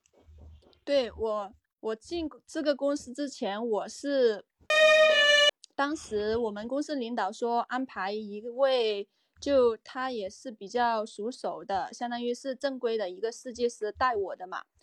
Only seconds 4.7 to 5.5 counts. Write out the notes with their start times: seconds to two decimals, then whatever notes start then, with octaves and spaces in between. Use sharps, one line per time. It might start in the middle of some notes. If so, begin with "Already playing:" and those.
Already playing: D#5
5.12 D5